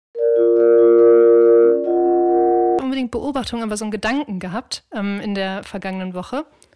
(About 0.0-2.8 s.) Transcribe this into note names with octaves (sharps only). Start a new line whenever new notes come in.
A#4 D5
F4
A#4 D5
F4
A#4 D5
F4
A#4 D5
C#4
F4 A#4 D#5 F#5
C#4
F4 A#4 D#5 F#5
C#4